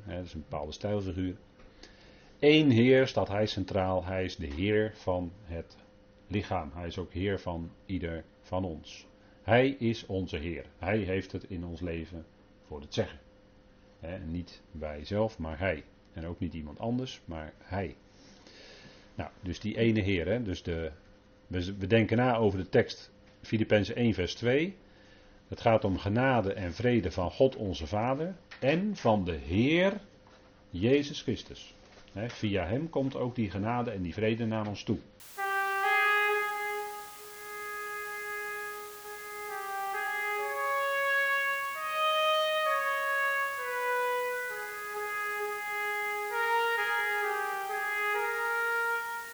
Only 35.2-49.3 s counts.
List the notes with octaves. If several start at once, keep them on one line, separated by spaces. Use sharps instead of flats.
G4
G#4
G#4
G#4
G#4
G4
G#4
C#5
D#5
C#5
B4
G#4
G#4
G#4
A#4
G#4
G4
G#4
A#4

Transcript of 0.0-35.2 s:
Hè, dat is een bepaalde stijlfiguur. Eén Heer staat hij centraal. Hij is de Heer van het lichaam. Hij is ook Heer van ieder van ons. Hij is onze Heer. Hij heeft het in ons leven voor het zeggen. Hè, niet wij zelf, maar Hij. En ook niet iemand anders, maar Hij. Nou, dus die ene Heer. Dus de we, denken na over de tekst Filippenzen 1 vers 2. Het gaat om genade en vrede van God onze Vader en van de Heer Jezus Christus. via Hem komt ook die genade en die vrede naar ons toe.